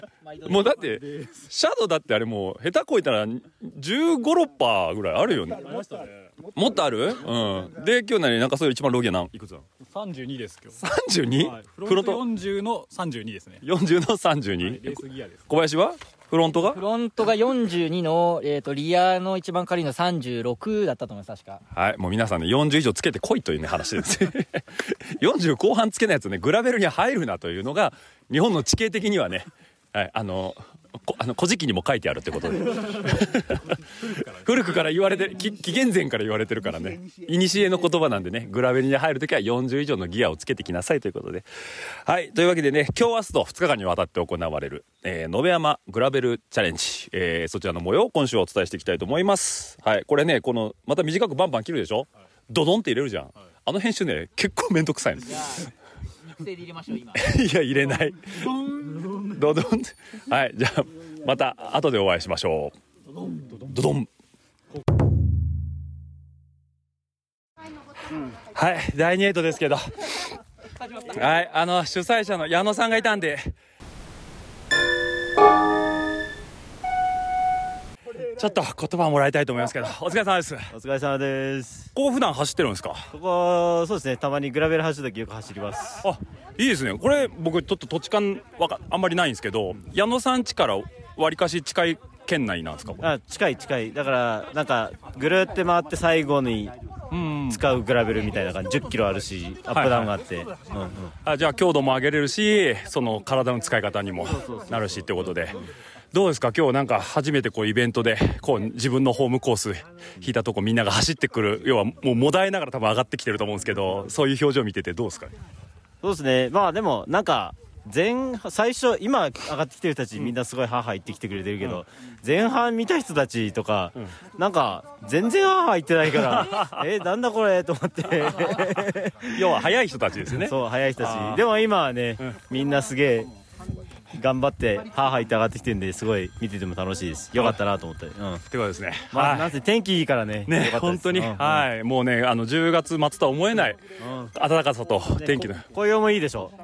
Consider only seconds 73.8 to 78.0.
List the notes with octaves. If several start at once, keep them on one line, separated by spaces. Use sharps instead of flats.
F4 B4 D5 A6
F2 D#4 G#4 F#5 G#5
F#5